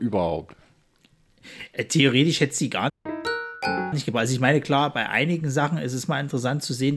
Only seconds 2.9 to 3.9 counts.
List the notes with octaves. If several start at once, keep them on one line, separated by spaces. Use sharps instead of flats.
D#4 E4
A#4 E6 F#6
F#2 A4 C5 G5 G#5 F#6
F#3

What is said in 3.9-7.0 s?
nicht gebraucht. Also ich meine, klar, bei einigen Sachen ist es mal interessant zu sehen,